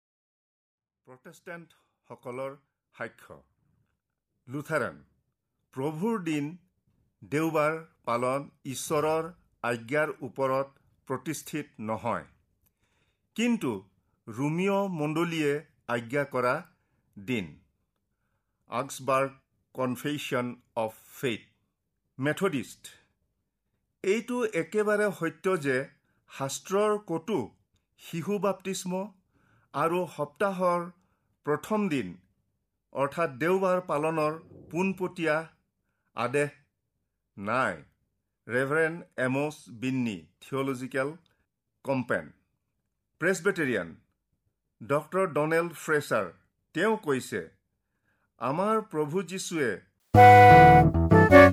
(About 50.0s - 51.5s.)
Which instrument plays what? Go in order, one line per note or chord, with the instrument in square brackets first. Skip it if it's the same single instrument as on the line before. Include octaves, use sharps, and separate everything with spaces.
[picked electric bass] G#2 [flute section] B4 F#5
[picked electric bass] D#1 D3 E3
E2
[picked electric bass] G2 E3 [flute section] A4
[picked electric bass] F#2 [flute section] C#4 F#4 D5